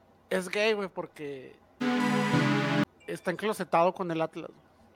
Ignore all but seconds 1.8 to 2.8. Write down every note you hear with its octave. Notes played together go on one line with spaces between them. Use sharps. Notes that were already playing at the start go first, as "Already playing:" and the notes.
Already playing: D3 G#3 B3
B5
C#3 E3 G#3 D4 B5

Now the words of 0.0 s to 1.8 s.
es gay, güey, porque